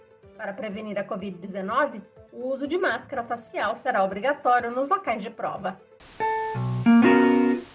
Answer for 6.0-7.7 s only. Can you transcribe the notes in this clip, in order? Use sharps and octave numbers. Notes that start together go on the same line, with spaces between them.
A4
B1
A#3
B3 C#4 F4 F#4 A#4